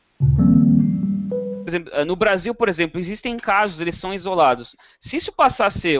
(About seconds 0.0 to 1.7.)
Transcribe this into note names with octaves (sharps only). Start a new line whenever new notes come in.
D2 A#2 C#3
D#3 F3 G3 A#3 C4 C#4
G3
B4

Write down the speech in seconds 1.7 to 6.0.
exemplo, no Brasil, por exemplo, existem casos, eles são isolados. Se isso passar a ser